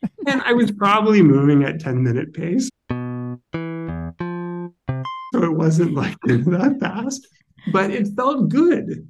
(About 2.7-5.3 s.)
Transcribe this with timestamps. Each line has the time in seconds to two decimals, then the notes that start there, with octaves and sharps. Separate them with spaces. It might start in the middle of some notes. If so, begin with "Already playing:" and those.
2.91 B2
3.54 E3
3.89 E2
4.20 F3
4.89 C3
5.05 C6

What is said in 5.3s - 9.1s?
So it wasn't like that fast, but it felt good.